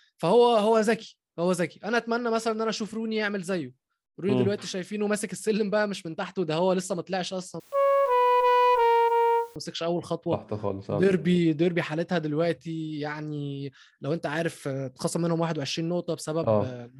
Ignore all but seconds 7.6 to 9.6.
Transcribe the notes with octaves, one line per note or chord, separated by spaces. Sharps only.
C#5
B4
B4
A#4
A#4